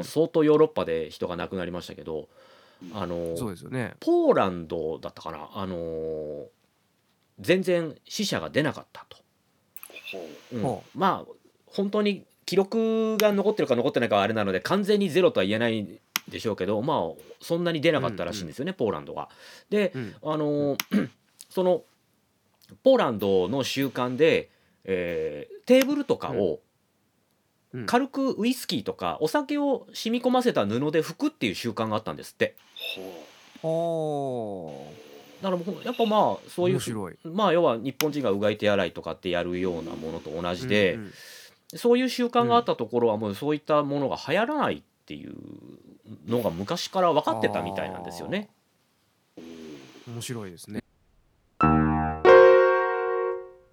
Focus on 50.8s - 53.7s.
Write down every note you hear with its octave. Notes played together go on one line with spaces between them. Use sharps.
D#2 E6
F#4 A#4 C5